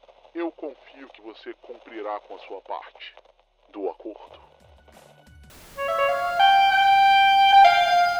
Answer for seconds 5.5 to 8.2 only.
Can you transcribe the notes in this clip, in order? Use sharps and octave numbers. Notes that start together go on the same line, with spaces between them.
C#5
E5
C#5
F5
G5
G5
G5
F5
F5